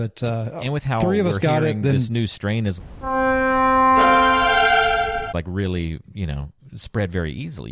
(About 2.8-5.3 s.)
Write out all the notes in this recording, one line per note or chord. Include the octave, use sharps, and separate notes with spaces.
C4
A4 F5 G5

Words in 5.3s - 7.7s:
like really you know spread very easily.